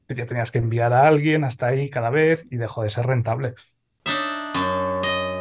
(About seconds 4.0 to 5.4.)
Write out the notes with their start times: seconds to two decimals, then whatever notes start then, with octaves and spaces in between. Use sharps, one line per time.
4.06 D4 D#4 E5
4.54 F#2
5.03 D#5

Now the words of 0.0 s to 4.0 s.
ya tenías que enviar a alguien hasta ahí cada vez y dejó de ser rentable.